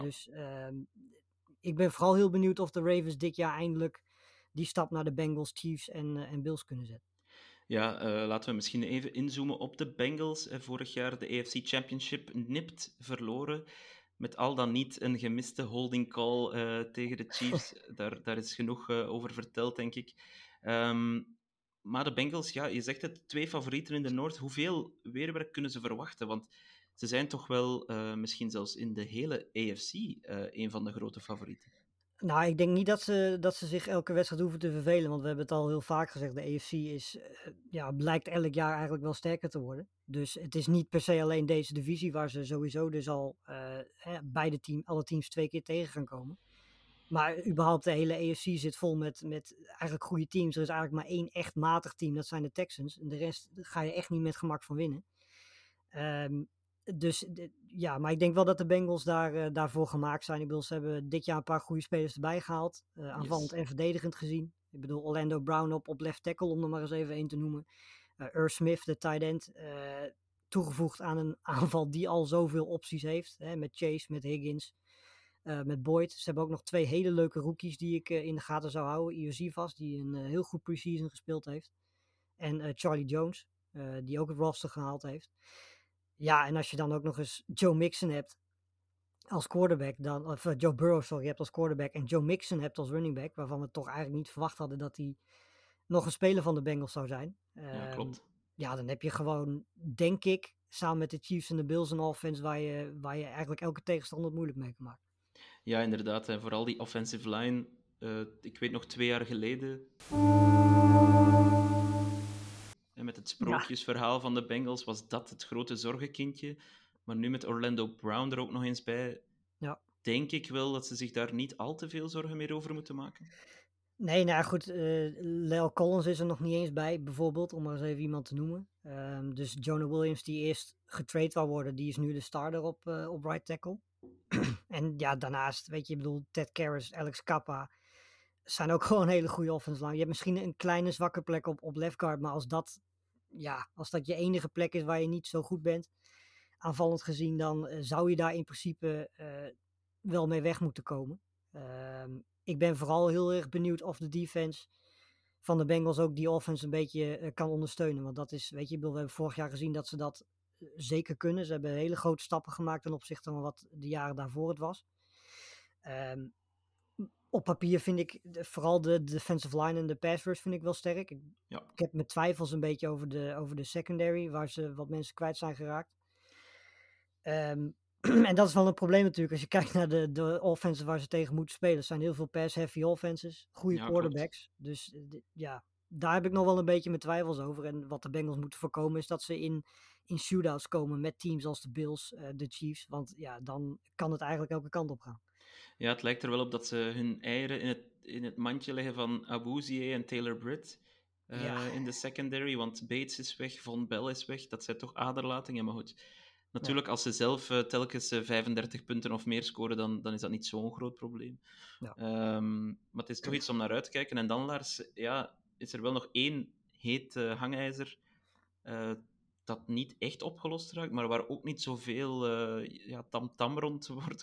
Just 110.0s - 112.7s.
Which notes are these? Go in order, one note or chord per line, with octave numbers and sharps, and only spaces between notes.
G#2 D4